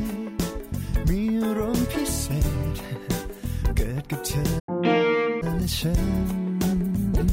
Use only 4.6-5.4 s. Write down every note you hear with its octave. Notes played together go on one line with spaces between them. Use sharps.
F3
D#3 A#3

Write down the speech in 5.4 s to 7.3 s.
และฉัน